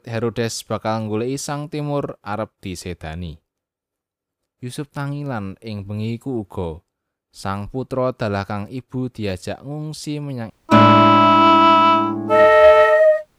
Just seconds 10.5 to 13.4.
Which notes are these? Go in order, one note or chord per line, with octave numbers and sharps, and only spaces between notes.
A2 G#3 D4 E4
A4 D#5